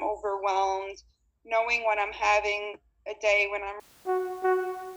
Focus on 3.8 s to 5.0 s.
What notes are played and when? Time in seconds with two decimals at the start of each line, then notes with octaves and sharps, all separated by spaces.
4.07 F#4
4.43 F#4